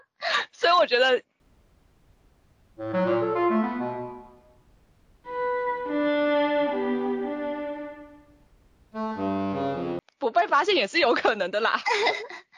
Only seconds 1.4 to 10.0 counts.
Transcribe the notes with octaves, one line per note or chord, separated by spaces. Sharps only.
A2
F#3
A#2
A4
F4
A3
B3
B2
B4
D4
B3 G4
D4
A3
G2
C#3
F2